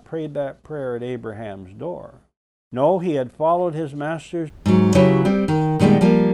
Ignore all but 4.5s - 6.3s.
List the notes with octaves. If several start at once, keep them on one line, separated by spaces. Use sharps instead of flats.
G#2 F#3
C#3 F#3 E4 G4 B4 C#5
G3 C4
D#3
A#2 D#3 G3 G#3 B3
F3 G3 A#3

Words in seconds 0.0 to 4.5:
prayed that prayer at Abraham's door. No, he had followed his master's